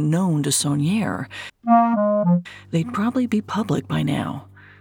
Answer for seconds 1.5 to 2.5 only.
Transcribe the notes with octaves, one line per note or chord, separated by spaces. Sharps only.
A#3
G#3
F3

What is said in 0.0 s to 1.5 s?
known to Saunier,